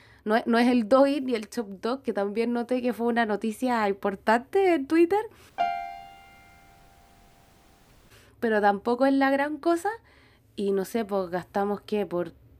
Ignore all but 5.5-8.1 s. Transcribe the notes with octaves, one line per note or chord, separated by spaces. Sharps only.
F5 G5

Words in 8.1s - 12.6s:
pero tampoco es la gran cosa. Y no sé, pues gastamos que por